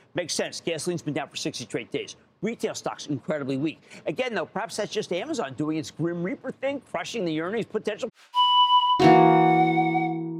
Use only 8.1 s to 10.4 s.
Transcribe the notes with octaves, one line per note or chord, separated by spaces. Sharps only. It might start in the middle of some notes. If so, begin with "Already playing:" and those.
B5
E3 A#3 F#4 F#5